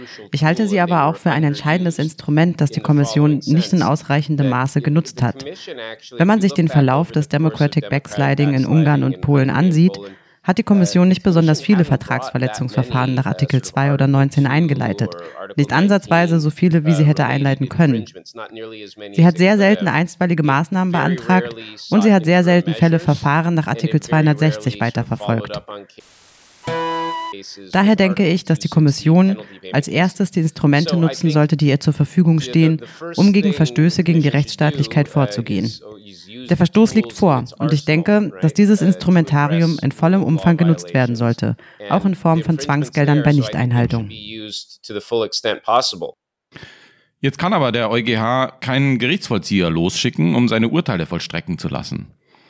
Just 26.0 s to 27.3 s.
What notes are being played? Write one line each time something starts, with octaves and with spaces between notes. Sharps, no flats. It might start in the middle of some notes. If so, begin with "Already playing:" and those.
E3 B5